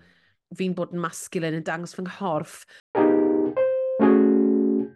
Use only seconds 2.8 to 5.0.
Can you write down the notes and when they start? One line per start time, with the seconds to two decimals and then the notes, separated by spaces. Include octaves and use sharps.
2.95 B3 D#4 F4 G4 G#4 A#4
3.57 C5
4.00 A3 C#4 F#4 G#4